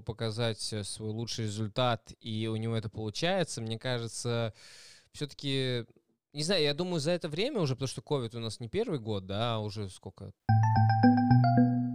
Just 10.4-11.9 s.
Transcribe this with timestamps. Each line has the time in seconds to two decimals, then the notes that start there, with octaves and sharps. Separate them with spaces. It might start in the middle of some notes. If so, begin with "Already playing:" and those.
10.49 A2 G5
10.63 A5
10.76 A2 G5
10.89 G5
11.03 B3 G5
11.17 G5
11.30 B2 G5
11.44 F5
11.57 B3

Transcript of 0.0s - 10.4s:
показать э, свой лучший результат, и у него это получается, мне кажется, все-таки, не знаю, я думаю, за это время уже, потому что COVID у нас не первый год, да, а уже сколько,